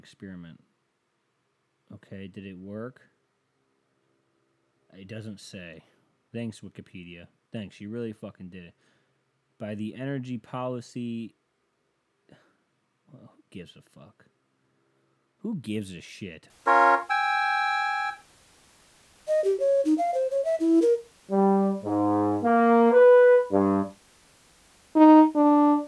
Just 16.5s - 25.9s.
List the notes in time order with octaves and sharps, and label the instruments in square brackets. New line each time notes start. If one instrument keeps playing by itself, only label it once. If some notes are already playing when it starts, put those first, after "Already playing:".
[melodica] C#4 F4 A#4 C#5
G5 G#5 E6
[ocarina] D#5
G4
C#5
D#4
F5
C5
C#5
E5
E4
A#4
[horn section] G3
G#2
A#3
B4
G2
[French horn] D#4
D4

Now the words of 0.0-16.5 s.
experiment. Okay, did it work? It doesn't say. Thanks, Wikipedia. Thanks, you really fucking did it. By the energy policy. Well, who gives a fuck? Who gives a shit,